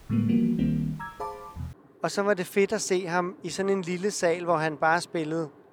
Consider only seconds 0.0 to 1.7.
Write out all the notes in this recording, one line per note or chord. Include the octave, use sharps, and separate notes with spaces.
A2 D3 G3 G#3 A#3 B3
E3 F3 G3 A#3 B3 F#4
B1 D#3 G3 A#3 C4 E4
A#5 D6 E6 G#6
G#4 C5 F5 A5 B5 D6
E2 B2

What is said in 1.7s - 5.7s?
Og så var det fedt at se ham i sådan en lille sal, hvor han bare spillede